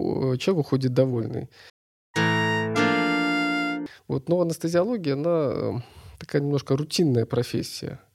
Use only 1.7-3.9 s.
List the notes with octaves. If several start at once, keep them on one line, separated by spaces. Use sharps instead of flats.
A2 E3 A#5
F3 A#3 D4 F5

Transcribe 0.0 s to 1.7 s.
человек уходит довольный.